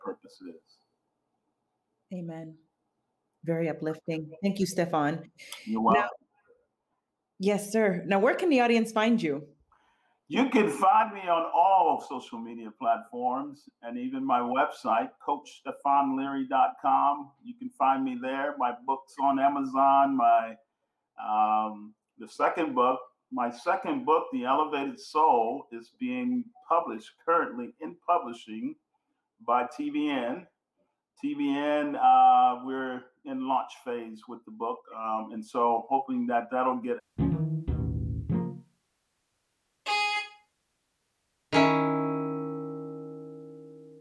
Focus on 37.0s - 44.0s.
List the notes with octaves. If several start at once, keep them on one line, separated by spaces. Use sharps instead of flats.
D2 D3 F3 C#4
D#3 E3
A1 D#2 B2
C#3 F3 A#3
G#4
D#3 C#4 E4